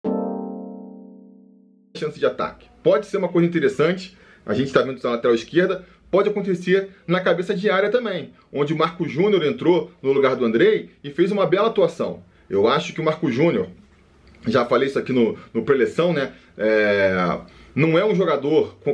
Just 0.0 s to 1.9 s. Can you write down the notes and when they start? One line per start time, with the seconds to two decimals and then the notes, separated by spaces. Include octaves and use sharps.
0.05 G3 A#3 C4 D#4 A4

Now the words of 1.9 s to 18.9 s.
chance de ataque. Pode ser uma coisa interessante, a gente está vendo na lateral esquerda, pode acontecer na cabeça diária também, onde o Marco Júnior entrou no lugar do Andrei e fez uma bela atuação. Eu acho que o Marco Júnior, já falei isso aqui no, no preleção, né? É, não é um jogador com,